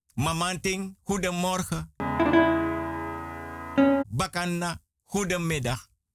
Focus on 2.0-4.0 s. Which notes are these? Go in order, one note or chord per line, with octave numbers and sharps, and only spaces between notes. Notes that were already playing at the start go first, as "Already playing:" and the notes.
Already playing: E2 C#3 G#3
E4
D4
E4
C#4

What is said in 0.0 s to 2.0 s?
Mamanting, goedemorgen.